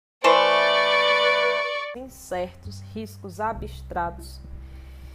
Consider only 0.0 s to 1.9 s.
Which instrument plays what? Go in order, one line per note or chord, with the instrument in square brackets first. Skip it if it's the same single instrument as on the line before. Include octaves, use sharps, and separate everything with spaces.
[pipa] E3 A3 C5 [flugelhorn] B4 [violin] D5 C#6